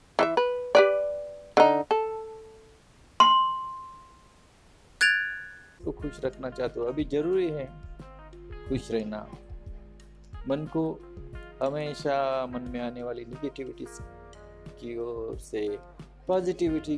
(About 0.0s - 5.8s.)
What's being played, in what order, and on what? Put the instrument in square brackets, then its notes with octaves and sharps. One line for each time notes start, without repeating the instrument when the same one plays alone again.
[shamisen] E3 E4 E5
B4
G4 B4 D5
D3 D#4
A4
[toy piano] C6
[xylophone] F#6 G#6 A6 D7 F7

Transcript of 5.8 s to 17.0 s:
को खुश रखना चाहता हूँ। अभी ज़रूरी है खुश रहना। मन को हमेशा मन में आने वाली निगेटिविटी की ओर से पॉजिटिविटी